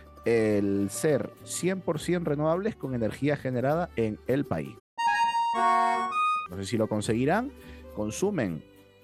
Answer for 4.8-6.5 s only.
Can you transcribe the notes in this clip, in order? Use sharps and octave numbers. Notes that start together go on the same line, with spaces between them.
A#5
G#5
A#5
A#5
A#3 F#4 C#6
D#6